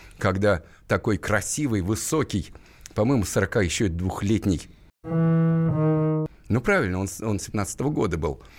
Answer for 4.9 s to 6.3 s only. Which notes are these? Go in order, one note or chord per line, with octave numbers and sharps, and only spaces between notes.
E3
D#3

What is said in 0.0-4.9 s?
когда такой красивый, высокий, по-моему, 40 еще двухлетний,